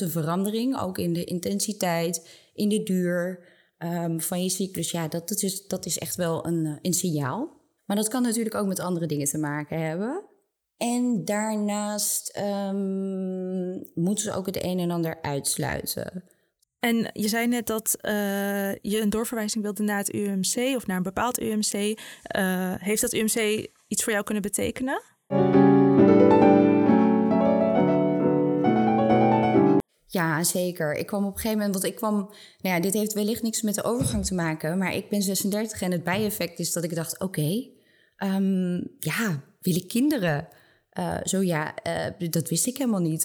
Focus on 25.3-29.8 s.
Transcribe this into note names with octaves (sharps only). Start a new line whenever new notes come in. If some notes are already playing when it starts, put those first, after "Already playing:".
Already playing: C#3 G3 C#4 C#5 D5
F#4
C#3 G3 C#4 G4
A2 G3 D4 G4
A4
B4
A5
A2 G3 D4 G5
F#3 A3 C#4
F#3 A3 C#4 E5
C#5
D5
E5
D3 F#3 B3 F#5
E5
D3 F#3 B3
B2 A3 E4 F#5
F#5
G5
C#5
B2 A3 E4 F#5
G5
A5
F#5
D3 G3 C#4 E4 G4